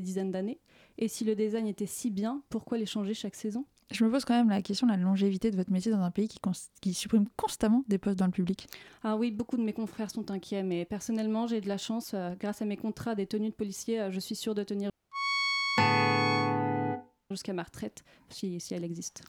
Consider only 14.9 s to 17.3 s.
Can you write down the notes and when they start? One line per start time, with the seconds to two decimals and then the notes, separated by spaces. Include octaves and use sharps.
15.14 C#6
15.78 A2 D3 B3 G#4 A5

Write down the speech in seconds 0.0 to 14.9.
dizaines d'années. Et si le design était si bien, pourquoi les changer chaque saison? Je me pose quand même la question de la longévité de votre métier dans un pays qui, supprime constamment des postes dans le public. Ah oui, beaucoup de mes confrères sont inquiets, mais personnellement, j'ai de la chance. euh, grâce à mes contrats des tenues de policiers, euh, je suis sûre de tenir